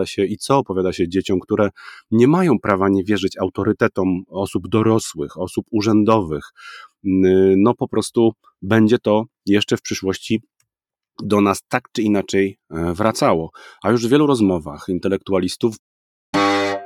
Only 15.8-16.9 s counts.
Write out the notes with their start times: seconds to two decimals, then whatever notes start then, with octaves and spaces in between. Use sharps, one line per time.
16.34 G2